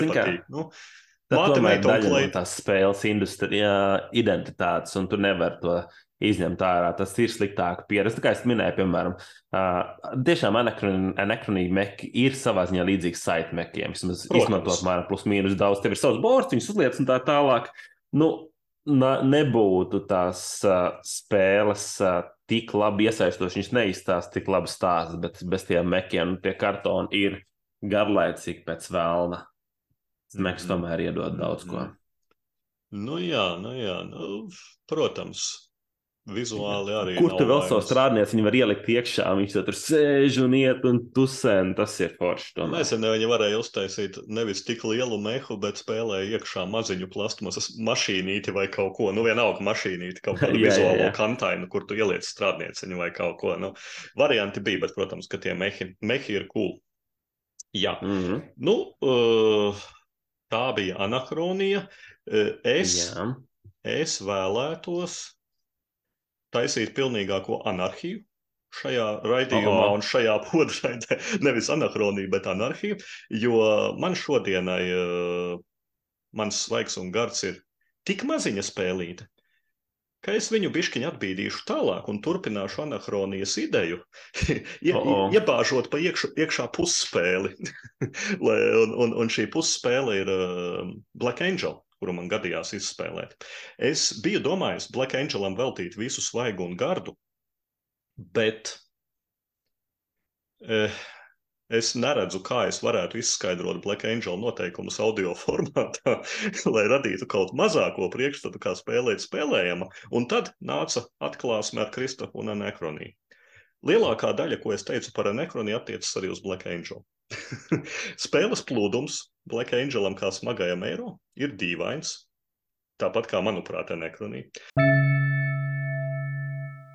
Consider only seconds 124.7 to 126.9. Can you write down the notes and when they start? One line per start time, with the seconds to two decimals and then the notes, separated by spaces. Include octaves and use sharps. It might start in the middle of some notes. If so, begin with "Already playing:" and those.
124.77 C#3 E5 E6 A6 C#7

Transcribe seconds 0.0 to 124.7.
bet, nepatīk. Kā, nu, Tad tomēr daļa no tās spēles industrijā identitātes, un tu nevari to izņemt ārā. Tas ir sliktāk pieredze. Kā es minēju, piemēram, uh, tiešām anekronīgi meki ir savā ziņā līdzīgs saiti mekiem. Vismaz izmantot apmēram plus mīnus daudz. Tev ir savs borts, viņus uzliec un tā tālāk. Nu, na, nebūtu tās uh, spēles uh, tik labi iesaistošas, viņas neizstāsta tik labi stāstus, bet bez tiem mekiem tie kartoni ir garlaicīgi pēc vēlna. Meks tomēr iedod daudz ko. Nu jā, nu jā, nu, protams, Vizuāli arī. Kur tu vēl savu strādnieci viņi var ielikt iekšā? Viņš tur sēž un iet un tusē, un tas ir forši. Nesen viņi varēja uztaisīt nevis tik lielu mehu, bet spēlēja iekšā maziņu plastmasas mašīnīti vai kaut ko. Nu, vienalga mašīnīti, kaut kādu jā, vizuālo jā, kantainu, kur tu ieliec strādnieciņu vai kaut ko. Nu, varianti bija, bet, protams, ka tie mehi, mehi ir cool. Jā. Mm -hmm. Nu, uh, tā bija anahronija. Uh, es, jā. es vēlētos taisīt pilnīgāko anarhiju šajā raidījumā Aha. un šajā podraidē. Nevis anahronija, bet anarhija, jo man šodienai uh, mans svaigs un gards ir tik maziņa spēlīte, ka es viņu bišķiņu atbīdīšu tālāk un turpināšu anahronijas ideju, ie, Oh, oh. iebāžot pa iekšu, iekšā pusspēli. Un, un, un šī pusspēle ir uh, Black Angel, kuru man gadījās izspēlēt. Es biju domājis Black Angelam veltīt visu svaigu un gardu, bet eh, es neredzu, kā es varētu izskaidrot Black Angel noteikumus audio formātā, lai radītu kaut mazāko priekšstatu, kā spēlēt spēlējama. Un tad nāca atklāsme ar Kristofu un Anekroniju. Lielākā daļa, ko es teicu par Anekroniju, attiecas arī uz Black Angel. Spēles plūdums Black Angelam kā smagajam eiro ir dīvains. Tāpat kā, manuprāt, Anekronija.